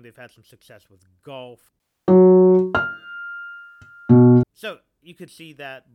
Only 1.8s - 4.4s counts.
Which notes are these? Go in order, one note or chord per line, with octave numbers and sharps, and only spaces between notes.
F#3
F6
B2